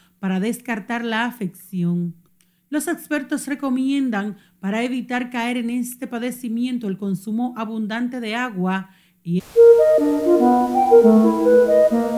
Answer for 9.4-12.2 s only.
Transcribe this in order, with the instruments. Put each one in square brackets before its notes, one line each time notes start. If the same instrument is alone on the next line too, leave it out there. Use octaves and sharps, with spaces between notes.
[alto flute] A#4
D#5
D4
F4
B3
G5
A#4
A3
E4
B4
D#5
A#3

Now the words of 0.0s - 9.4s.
para descartar la afección. Los expertos recomiendan para evitar caer en este padecimiento el consumo abundante de agua y